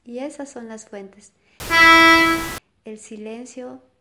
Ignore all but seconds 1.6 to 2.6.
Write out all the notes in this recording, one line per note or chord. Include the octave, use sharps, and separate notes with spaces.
E4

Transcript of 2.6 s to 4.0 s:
El silencio,